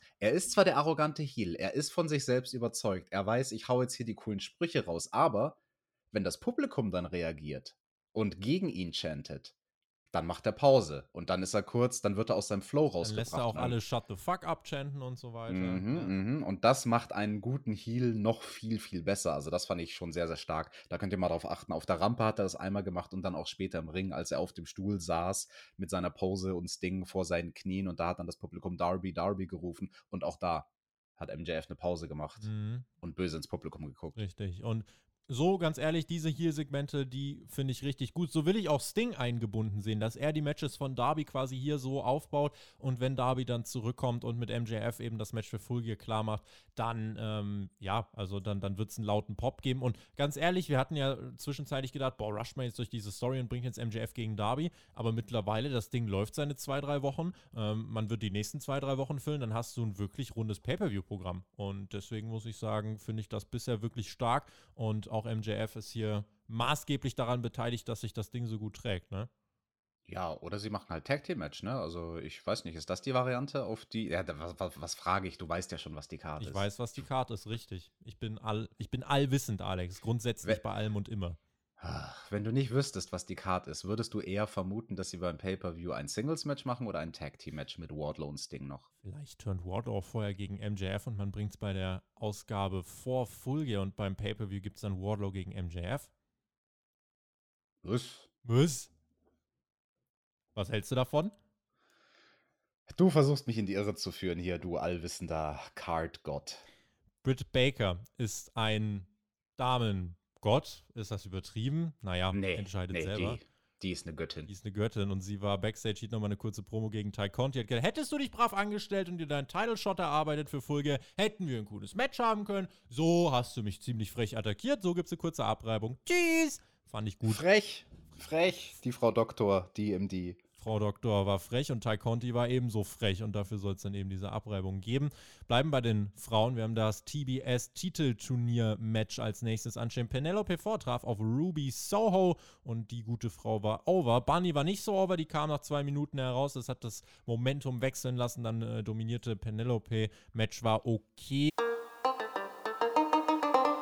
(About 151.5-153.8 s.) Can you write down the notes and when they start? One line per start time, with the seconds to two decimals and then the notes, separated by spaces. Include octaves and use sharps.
151.58 A#3
152.05 C4
152.20 A3
152.36 G3
152.65 A3
152.81 A#3
152.96 D#4
153.13 D#4
153.28 D#4
153.43 D4
153.54 C4
153.65 D4